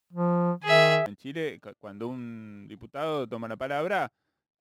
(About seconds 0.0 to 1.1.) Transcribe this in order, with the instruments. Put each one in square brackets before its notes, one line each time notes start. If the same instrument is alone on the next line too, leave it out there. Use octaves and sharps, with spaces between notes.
[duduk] F3
[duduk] D#3 [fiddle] G#4 E5